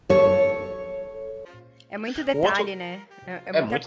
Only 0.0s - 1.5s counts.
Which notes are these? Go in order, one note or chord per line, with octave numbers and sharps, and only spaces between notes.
A4 C#5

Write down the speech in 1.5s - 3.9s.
É muito detalhe, outro... né? É, é, é muita muito...